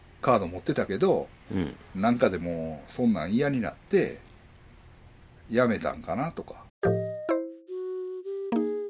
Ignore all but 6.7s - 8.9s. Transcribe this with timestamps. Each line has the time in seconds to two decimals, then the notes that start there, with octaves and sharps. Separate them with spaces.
6.83 A2 F3 G4 D#5
7.29 E4 C5
7.68 F#4
8.24 G4
8.52 A#3 D#4 G#4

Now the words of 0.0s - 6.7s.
カード持ってたけど、うん。なんかでもうそんなん嫌になって、やめたんかなとか。